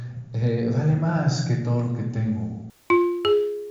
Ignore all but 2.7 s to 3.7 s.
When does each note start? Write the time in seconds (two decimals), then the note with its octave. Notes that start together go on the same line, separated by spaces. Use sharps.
2.90 F4
3.25 G#4